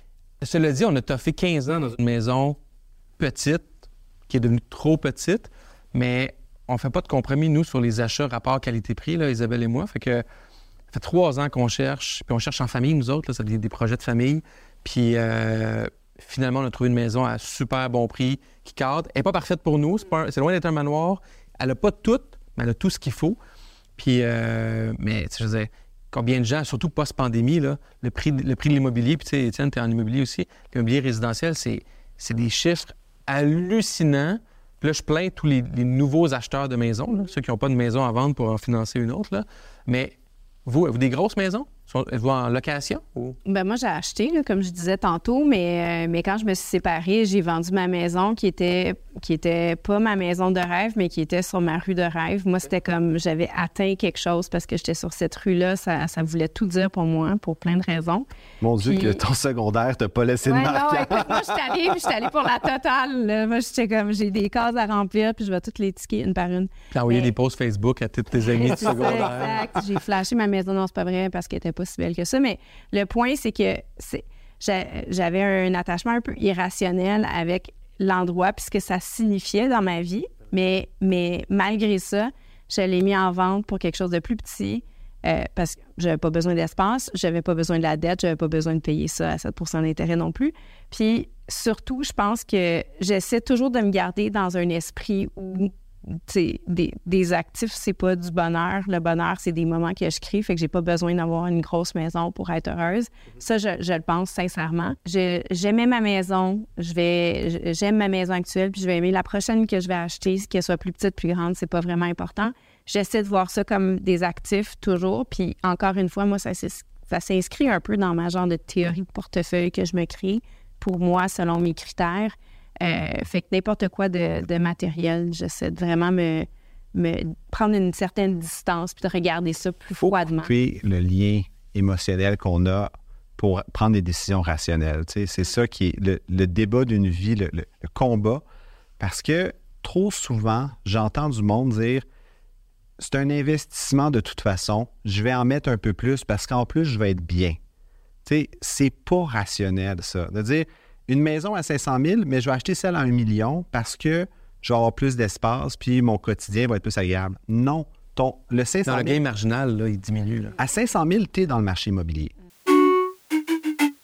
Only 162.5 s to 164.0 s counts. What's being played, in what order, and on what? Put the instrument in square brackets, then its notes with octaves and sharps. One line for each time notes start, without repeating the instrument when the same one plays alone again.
[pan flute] D4 [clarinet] F#4
[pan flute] D#4
E4
D#4
D4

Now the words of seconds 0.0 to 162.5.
cela dit, on a toffé 15 ans dans une maison petite, qui est devenue trop petite, mais on fait pas de compromis, nous, sur les achats rapport qualité-prix, là, Isabelle et moi. Fait que ça fait trois ans qu'on cherche, puis on cherche en famille, nous autres, là, ça devient des projets de famille. Puis euh, finalement, on a trouvé une maison à super bon prix qui cadre. Elle n'est pas parfaite pour nous, c'est loin d'être un manoir. Elle n'a pas tout, mais elle a tout ce qu'il faut. Puis, euh, mais je veux dire, combien de gens, surtout post-pandémie, là, le prix, le prix de l'immobilier, puis tu sais, Étienne, tu es en immobilier aussi, l'immobilier résidentiel, c'est, c'est des chiffres hallucinants. Là, je plains tous les, nouveaux acheteurs de maisons, ceux qui n'ont pas de maison à vendre pour en financer une autre. Mais vous, avez-vous des grosses maisons? Êtes-vous en location? Ou? Ben moi, j'ai acheté, là, comme je disais tantôt, mais, euh, mais quand je me suis séparée, j'ai vendu ma maison qui était, qui était pas ma maison de rêve, mais qui était sur ma rue de rêve. Moi, c'était comme j'avais atteint quelque chose parce que j'étais sur cette rue-là. Ça, ça voulait tout dire pour moi, pour plein de raisons. mon Dieu, Puis- que ton secondaire t'a pas laissé de Ouais, non, marque. écoute, moi, je suis allée, puis je suis allée pour la totale. là. Moi, j'étais comme, j'ai des cases à remplir, puis je vais toutes les ticker une par une. Puis envoyer Mais- des posts Facebook à tous tes amis du C'est ça, secondaire. exact. J'ai flashé ma maison. Non, c'est pas vrai parce qu'elle était pas si que ça. Mais le point, c'est que j'avais un attachement un peu irrationnel avec l'endroit puisque ça signifiait dans ma vie. Mais, malgré ça, je l'ai mis en vente pour quelque chose de plus petit. euh, parce que j'avais pas besoin d'espace, j'avais pas besoin de la dette, j'avais pas besoin de payer ça à 7% d'intérêt non plus. Puis surtout, je pense que j'essaie toujours de me garder dans un esprit où des, des actifs, c'est pas du bonheur. Le bonheur, c'est des moments que je crée, fait que j'ai pas besoin d'avoir une grosse maison pour être heureuse. Ça, je, je le pense sincèrement. J'aimais ma maison, je vais, j'aime ma maison actuelle, puis je vais aimer la prochaine que je vais acheter, qu'elle soit plus petite, plus grande, c'est pas vraiment important. J'essaie de voir ça comme des actifs toujours, puis encore une fois, moi, ça, ça s'inscrit un peu dans ma genre de théorie de portefeuille que je me crée pour moi, selon mes critères. Euh, fait que n'importe quoi de, de matériel, j'essaie de vraiment me, me prendre une certaine distance puis de regarder ça plus froidement. Puis le lien émotionnel qu'on a pour prendre des décisions rationnelles. Tu sais, c'est ça qui est le, le débat d'une vie, le, le- le combat. Parce que trop souvent, j'entends du monde dire c'est un investissement de toute façon, je vais en mettre un peu plus parce qu'en plus, je vais être bien. Tu sais, c'est pas rationnel, ça. De dire une maison à 500 000, mais je vais acheter celle à 1 million parce que je vais avoir plus d'espace puis mon quotidien va être plus agréable. Non. Ton, le 500 Dans le 000 gain marginal, là, il diminue. Là. à 500 000, tu es dans le marché immobilier.